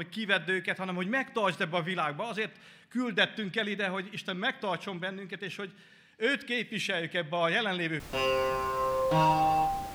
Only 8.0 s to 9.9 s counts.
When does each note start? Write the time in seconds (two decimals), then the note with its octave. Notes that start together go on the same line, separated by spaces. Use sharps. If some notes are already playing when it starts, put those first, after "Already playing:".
8.13 C3
9.11 D#3